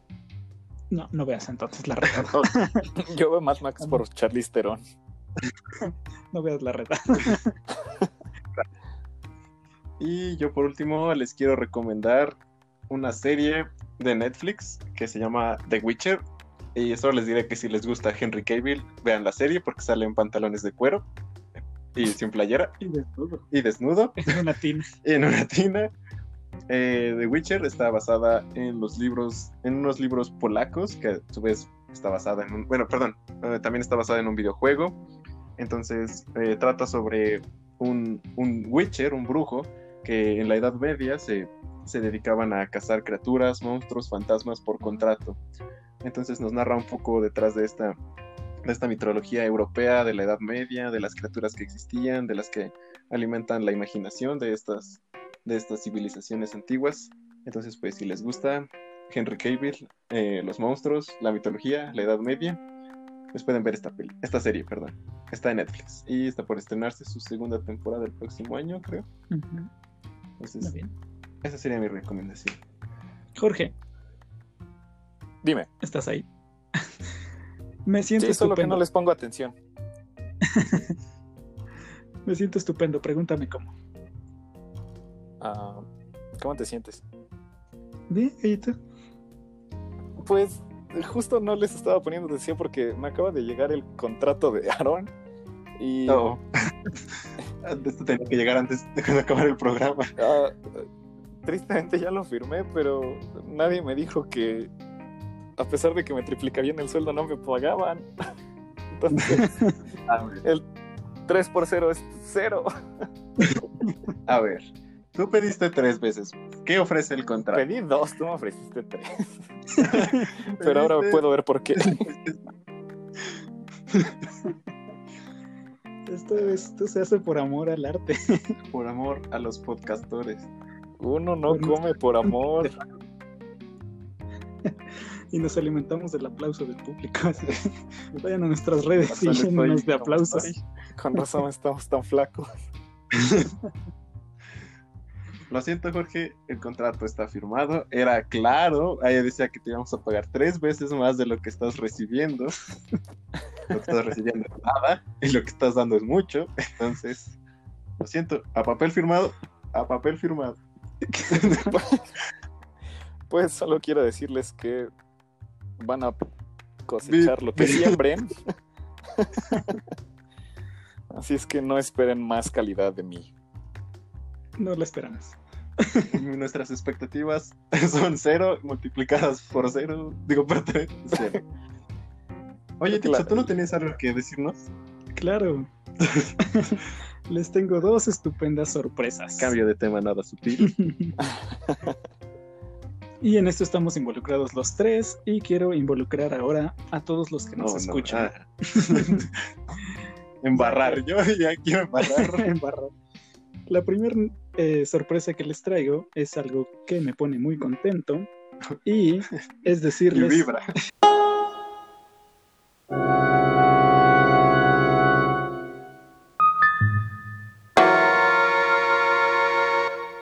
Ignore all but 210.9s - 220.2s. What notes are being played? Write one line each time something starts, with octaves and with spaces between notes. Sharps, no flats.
G#4
C2 C#3 F4 C#5 E5 F#5
D#6
A6
G#2
E3 F#3 F4 A#4 C#5